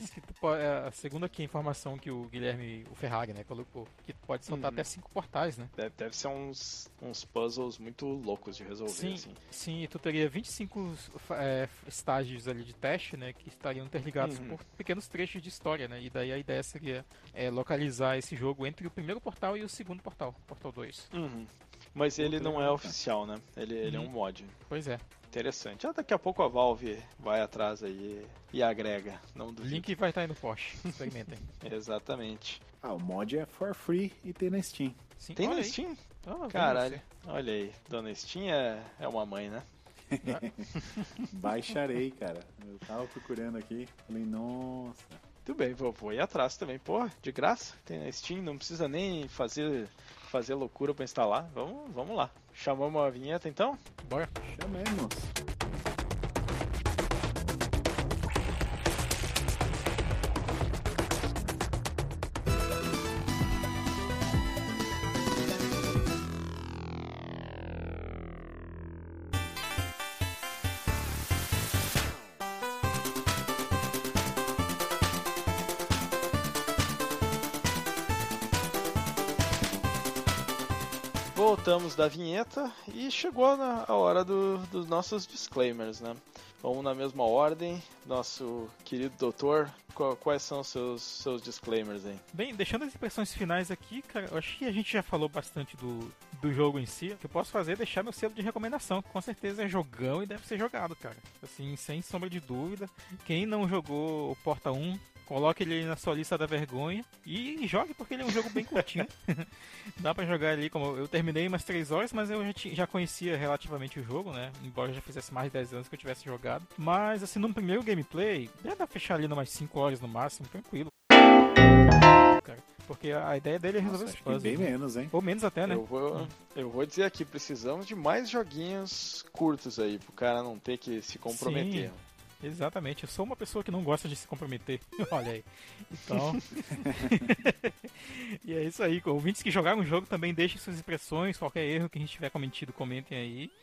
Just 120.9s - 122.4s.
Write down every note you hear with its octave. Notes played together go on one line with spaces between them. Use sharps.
A#3 C4 D4 E4 G4
A#1 C4 G4 A#6
D#2 G#5
D#4 F4 C5 E5 A5 A#5